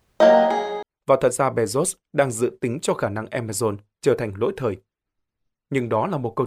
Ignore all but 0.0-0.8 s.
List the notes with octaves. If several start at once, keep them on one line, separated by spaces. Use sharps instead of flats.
F#3 A#3 G4 D#5
G#4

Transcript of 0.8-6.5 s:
và thật ra Bezos đang dự tính cho khả năng Amazon trở thành lỗi thời. Nhưng đó là một câu